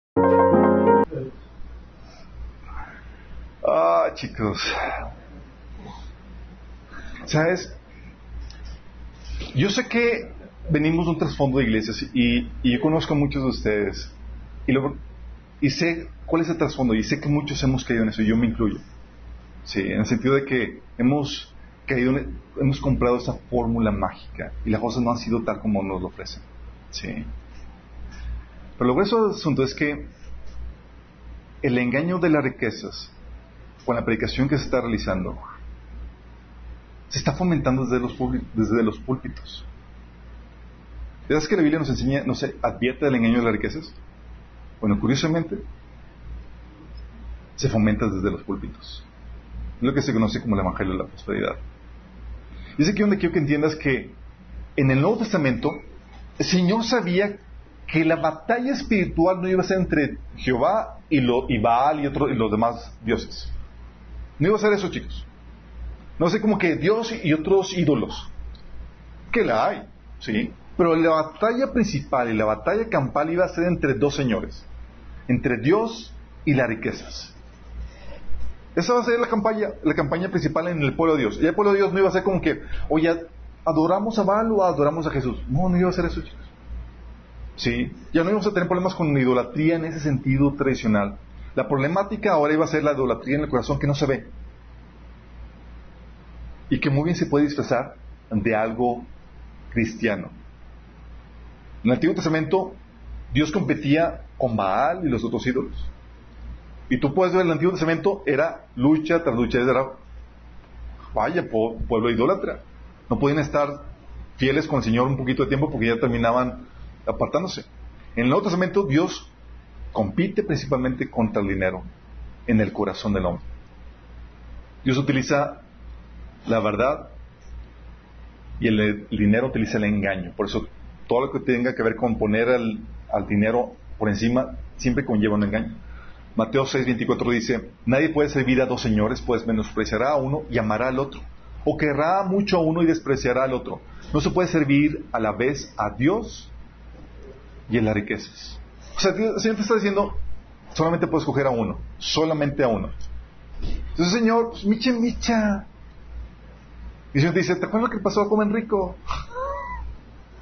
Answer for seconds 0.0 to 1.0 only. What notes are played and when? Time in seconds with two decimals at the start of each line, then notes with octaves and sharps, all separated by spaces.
0.16 F#2 A#4
0.23 C5
0.31 A#4
0.39 C5
0.51 F3 G#3 C4
0.63 C5
0.87 A#4